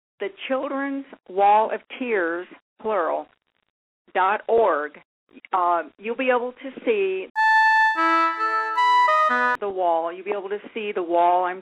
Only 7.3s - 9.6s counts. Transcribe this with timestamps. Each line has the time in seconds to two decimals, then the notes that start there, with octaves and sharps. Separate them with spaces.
7.37 A5
7.97 E4
8.39 A4
8.77 B5
9.07 D#5
9.30 B3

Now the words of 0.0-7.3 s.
the Children's Wall of Tears, plural, dot org, uh, you'll be able to see